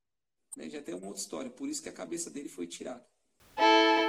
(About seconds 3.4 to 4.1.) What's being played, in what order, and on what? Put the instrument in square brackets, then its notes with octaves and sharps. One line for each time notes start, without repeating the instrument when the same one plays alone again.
[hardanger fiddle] E4 [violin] A4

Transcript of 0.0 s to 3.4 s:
Né? Já tem uma outra história, por isso que a cabeça dele foi tirada.